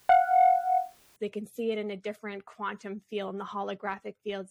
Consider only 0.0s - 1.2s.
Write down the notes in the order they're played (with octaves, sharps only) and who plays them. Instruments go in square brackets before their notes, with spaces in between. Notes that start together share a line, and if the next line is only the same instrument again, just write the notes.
[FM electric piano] F5 F#5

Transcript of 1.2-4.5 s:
They can see it in a different quantum field, in the holographic fields.